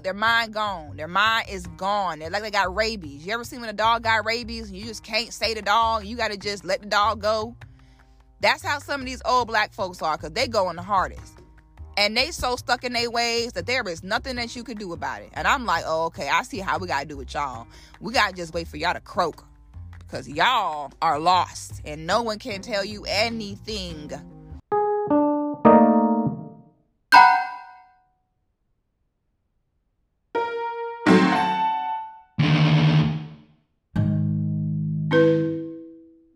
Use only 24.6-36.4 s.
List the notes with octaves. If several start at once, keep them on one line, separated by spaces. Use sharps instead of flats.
G#4
D4
A3 A#3 D#4 A#4 D5 D#5
F#5 G5 A#5 B5 F#6 G6
A#4
D#3 F#3 A3 C4
F#5 A5
D#2 D3
G#2 D#3
C4 E4 B4